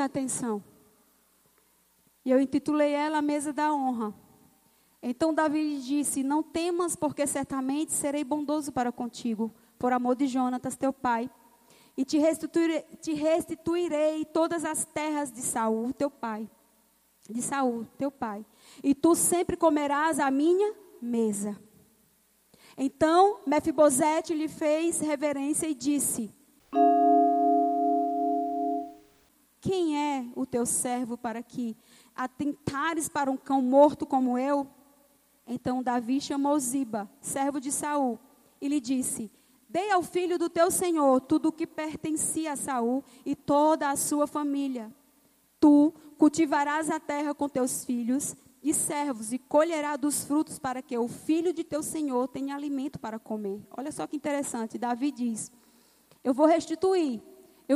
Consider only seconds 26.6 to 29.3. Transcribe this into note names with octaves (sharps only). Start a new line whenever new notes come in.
C#4 D#4 G#4 F5